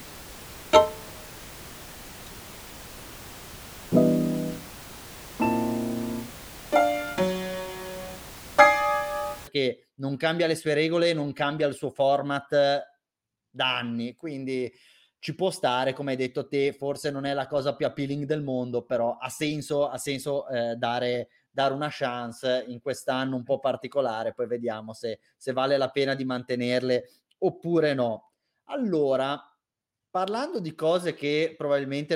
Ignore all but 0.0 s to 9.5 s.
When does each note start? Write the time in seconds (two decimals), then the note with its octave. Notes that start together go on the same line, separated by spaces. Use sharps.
0.73 D#4 A4 C6
3.92 E3 G3 B3 D4 B4 D#5
5.40 A#2 C4 D#4 E4 A5 E7
6.72 D4 F5
7.18 F#3
8.58 D5 G#5 D#6 G#6 C7